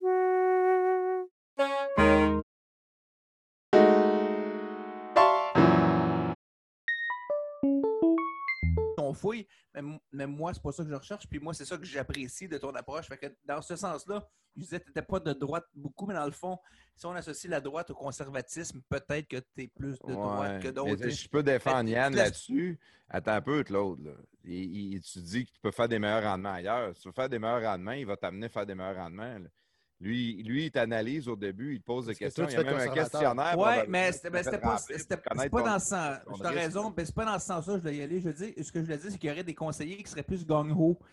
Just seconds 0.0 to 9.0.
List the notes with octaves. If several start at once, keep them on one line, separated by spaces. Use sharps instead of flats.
F#4
C#4 C#5
D#2 D#3 G#3 D#4 A#4 C6
G#3 A3 D#4 F#4
D5 E5 F5 A5 C6 C#6
F#2 A#2 E3 F3
A#6
B5
D5
C#4
A4
E4
C#6
C7
E2
A4